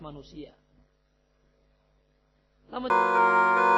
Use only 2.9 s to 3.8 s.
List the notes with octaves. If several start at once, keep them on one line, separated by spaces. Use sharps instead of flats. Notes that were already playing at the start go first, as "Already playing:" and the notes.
Already playing: F#3 A#3 F4 B4
A#4
B4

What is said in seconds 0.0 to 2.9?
manusia namun